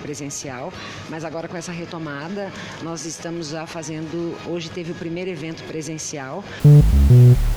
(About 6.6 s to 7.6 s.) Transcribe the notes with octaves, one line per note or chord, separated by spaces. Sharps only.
D3
G#1
C#2
B2
D1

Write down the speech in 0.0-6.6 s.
presencial, mas agora com essa retomada, nós estamos já fazendo. Hoje teve o primeiro evento presencial,